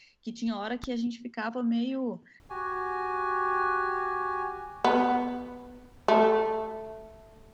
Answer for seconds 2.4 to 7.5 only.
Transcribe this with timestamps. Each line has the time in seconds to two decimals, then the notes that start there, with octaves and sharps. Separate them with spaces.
2.50 F#4 G4 G#5
4.84 B3
6.08 A3